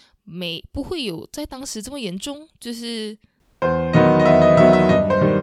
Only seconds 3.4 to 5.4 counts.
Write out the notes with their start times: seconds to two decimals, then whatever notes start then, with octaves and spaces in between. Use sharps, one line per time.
3.62 E2 C5
3.93 D#3 F#3 B3 D#5
4.20 D#5
4.25 E2 E5
4.42 D#5
4.57 D#3 E5
4.60 F#3 B3
4.73 E5
4.89 G2 D#5
5.10 C5
5.21 D#3 G3